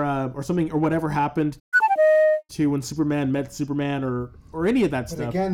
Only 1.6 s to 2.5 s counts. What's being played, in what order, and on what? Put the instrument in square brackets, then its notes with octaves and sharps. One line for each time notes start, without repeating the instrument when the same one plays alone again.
[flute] F#6
A5
G5
D#5